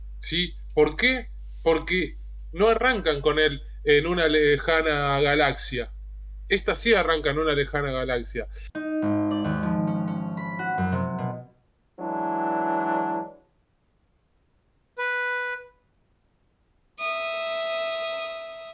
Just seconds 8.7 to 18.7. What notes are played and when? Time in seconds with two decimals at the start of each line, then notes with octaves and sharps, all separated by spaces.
8.75 D#4
9.02 G#1
9.31 D5
9.44 D#2
9.63 F3
9.87 C#4
10.08 C#4
10.37 B5
10.59 F#4
10.78 F#2
10.92 C3
11.18 B2
11.99 E3 F#3 G#3 D4
14.98 B4
16.99 E5 D#6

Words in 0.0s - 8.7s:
¿sí? ¿Por qué? Porque no arrancan con él en una lejana galaxia esta sí arranca en una lejana galaxia.